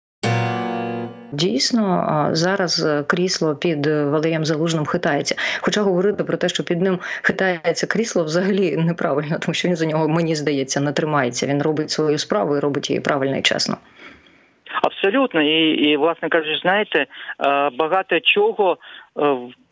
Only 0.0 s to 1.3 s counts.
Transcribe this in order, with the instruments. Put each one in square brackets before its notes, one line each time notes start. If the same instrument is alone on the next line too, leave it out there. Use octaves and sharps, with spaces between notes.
[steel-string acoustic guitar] A#2 F#3 A#3 B3